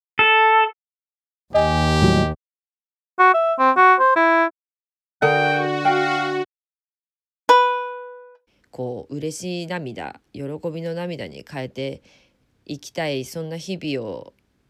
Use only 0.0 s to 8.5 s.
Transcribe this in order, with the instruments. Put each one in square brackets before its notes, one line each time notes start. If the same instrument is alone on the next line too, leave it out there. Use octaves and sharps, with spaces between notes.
[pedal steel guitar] A4
[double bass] D#2 [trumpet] G4 [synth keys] D#5 G#5
[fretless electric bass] A2 F#3 G3
[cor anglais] F#4
E5
C4
F#4
C5
E4
[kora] D3 [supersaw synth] F#4 [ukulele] G#4 A#4 F#5 [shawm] G5
[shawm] F5 [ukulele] G5
[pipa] B4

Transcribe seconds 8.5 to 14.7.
こう嬉しい涙喜びの涙に変えていきたいそんな日々を